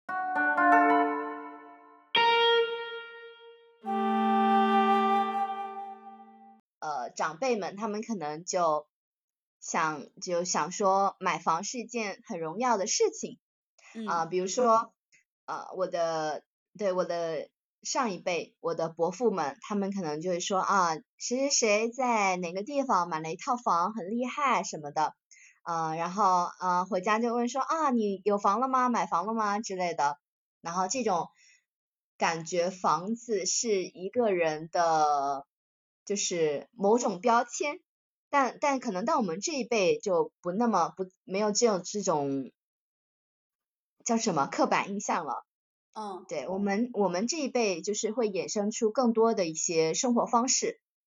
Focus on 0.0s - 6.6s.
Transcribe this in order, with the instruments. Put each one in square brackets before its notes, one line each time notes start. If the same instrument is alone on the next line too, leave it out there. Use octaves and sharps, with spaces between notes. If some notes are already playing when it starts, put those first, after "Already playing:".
[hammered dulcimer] F#4
D4
F4
A4
B5
[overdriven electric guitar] A#4
[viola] A3 G4 [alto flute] G5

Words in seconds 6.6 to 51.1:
呃长辈们，他们可能就想就想说买房是一件很荣耀的事情。啊，比如说，呃，我的对我的上一辈，我的伯父们，他们可能就会说啊，谁谁谁在哪个地方买了一套房，很厉害什么的，啊，然后啊回家就问说啊，你有房了吗？买房了吗？之类的，然后这种感觉房子是一个人的，就是某种标签，但但可能到我们这一辈就不那么不没有这种这种。叫什么刻板印象了？嗯，对我们我们这一辈就是会衍生出更多的一些生活方式，